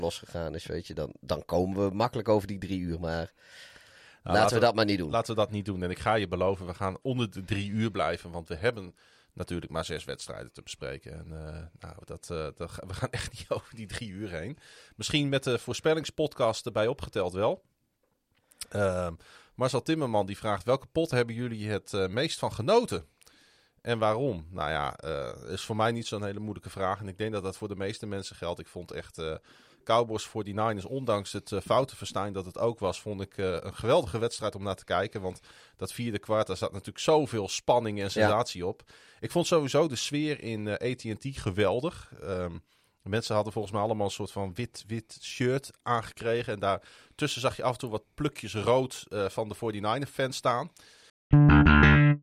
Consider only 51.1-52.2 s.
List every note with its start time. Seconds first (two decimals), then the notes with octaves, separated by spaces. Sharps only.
51.33 D3
51.49 D2
51.66 D2
51.83 D3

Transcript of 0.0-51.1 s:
losgegaan is, weet je. Dan, dan komen we makkelijk over die drie uur, maar Nou, laten, we dat maar niet doen. Laten we dat niet doen. En ik ga je beloven, we gaan onder de drie uur blijven. Want we hebben natuurlijk maar zes wedstrijden te bespreken. En nou, dat, we gaan echt niet over die drie uur heen. Misschien met de voorspellingspodcast erbij opgeteld wel. Ehm, Marcel Timmerman die vraagt, welke pot hebben jullie het meest van genoten? En waarom? Nou ja, eh, is voor mij niet zo'n hele moeilijke vraag. En ik denk dat dat voor de meeste mensen geldt. Ik vond echt eh Cowboys 49ers, ondanks het uh, foute verstaan dat het ook was, vond ik een geweldige wedstrijd om naar te kijken. Want dat vierde kwart, daar zat natuurlijk zoveel spanning en sensatie op. Ik vond sowieso de sfeer in AT&T geweldig. Ehm, mensen hadden volgens mij allemaal een soort van wit, wit shirt aangekregen. En daartussen zag je af en toe wat plukjes rood van de 49er-fans staan.